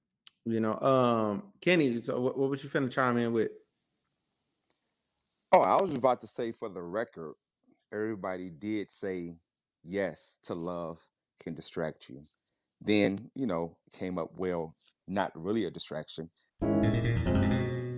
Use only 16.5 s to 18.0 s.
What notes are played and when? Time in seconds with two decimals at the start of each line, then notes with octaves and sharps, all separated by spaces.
16.62 G#2 D#3 G#3 C#4 E4
16.83 A2
16.93 A#2
17.04 A#2
17.16 E2
17.26 F2 C3 F3 G#3 C4 F4
17.34 F#2
17.42 G2
17.51 B2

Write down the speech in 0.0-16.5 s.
You know, um, Kenny, so what, what was you finna chime in with? Oh, I was about to say for the record, everybody did say yes to love can distract you. Then, you know, came up, well, not really a distraction,